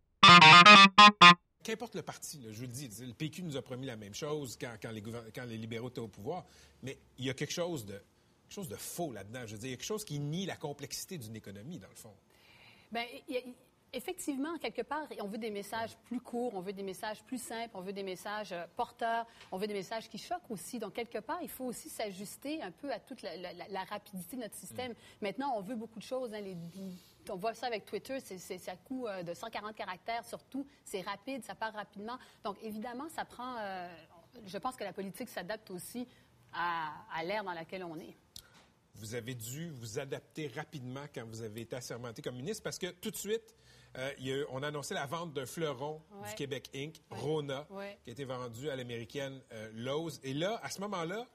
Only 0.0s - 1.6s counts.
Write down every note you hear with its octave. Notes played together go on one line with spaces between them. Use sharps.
G3
F3
D#3
F3
G#3
G3
G#3
F3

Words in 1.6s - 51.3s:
Qu'importe le parti, là, je vous le dis, le PQ nous a promis la même chose quand, quand les, quand les libéraux étaient au pouvoir, mais il y a quelque chose de, quelque chose de faux là-dedans. Je veux dire, il y a quelque chose qui nie la complexité d'une économie, dans le fond. Bien, y a- effectivement, quelque part, on veut des messages plus courts, on veut des messages plus simples, on veut des messages euh, porteurs, on veut des messages qui choquent aussi. Donc, quelque part, il faut aussi s'ajuster un peu à toute la, la- la- la rapidité de notre système. Maintenant, on veut beaucoup de choses. hein, les- on voit ça avec Twitter, c'est- à coup euh, de 140 caractères surtout. C'est rapide, ça part rapidement. Donc, évidemment, ça prend... euh, je pense que la politique s'adapte aussi à, à l'ère dans laquelle on est. Vous avez dû vous adapter rapidement quand vous avez été assermenté comme ministre parce que tout de suite, euh, il y a eu- on a annoncé la vente d'un fleuron Ouais. du Québec Inc., Rona, Ouais. qui a été vendu à l'américaine euh, Lowe's. Et là, à ce moment-là,